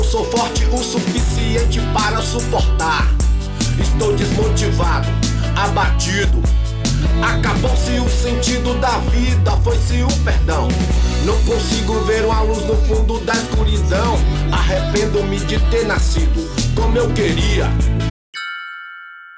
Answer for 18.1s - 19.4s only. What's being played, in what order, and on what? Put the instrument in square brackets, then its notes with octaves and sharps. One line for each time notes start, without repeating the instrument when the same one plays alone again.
[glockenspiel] E6 F6 G6 A6 C#7 F#7